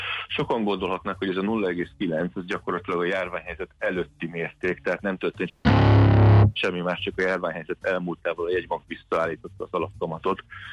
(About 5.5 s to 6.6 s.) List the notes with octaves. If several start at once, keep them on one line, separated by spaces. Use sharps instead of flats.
C#2 G#2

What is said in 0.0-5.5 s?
Sokan gondolhatnak, hogy ez a 0,9 az gyakorlatilag a járványhelyzet előtti mérték, tehát nem történt